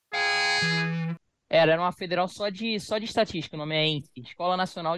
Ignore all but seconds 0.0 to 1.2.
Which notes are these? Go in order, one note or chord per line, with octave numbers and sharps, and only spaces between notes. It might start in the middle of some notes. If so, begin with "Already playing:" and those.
G#4 F5 G5
E3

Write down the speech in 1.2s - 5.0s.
Era, era uma federal só de, só de estatística, o nome é ENSE, Escola Nacional